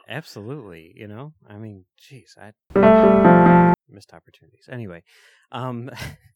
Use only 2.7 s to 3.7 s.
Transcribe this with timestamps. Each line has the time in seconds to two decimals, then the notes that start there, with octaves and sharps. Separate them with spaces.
2.76 G3
2.83 A3
3.03 G3
3.25 F3
3.46 F3